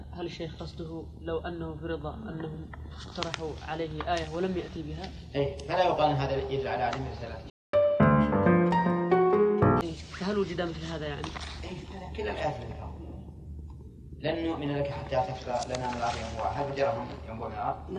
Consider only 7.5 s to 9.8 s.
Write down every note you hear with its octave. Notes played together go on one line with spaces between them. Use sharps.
D5
D2
G2
F3
A#5
F3
F#4
G#3
B1